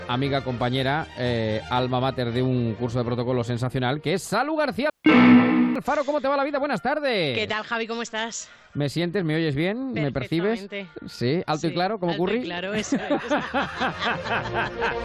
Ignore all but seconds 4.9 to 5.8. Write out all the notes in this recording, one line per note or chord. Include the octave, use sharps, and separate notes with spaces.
B3 D#4 A4 B4